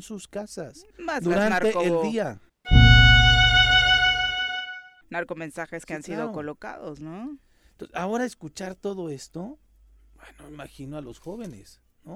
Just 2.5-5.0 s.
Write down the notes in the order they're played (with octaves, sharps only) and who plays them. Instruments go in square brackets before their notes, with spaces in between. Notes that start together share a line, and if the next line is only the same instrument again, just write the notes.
[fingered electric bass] F1 C2 A#2 [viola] F#5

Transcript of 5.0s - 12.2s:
Narcomensajes que han sido colocados, ¿no? ahora escuchar todo esto, bueno, imagino a los jóvenes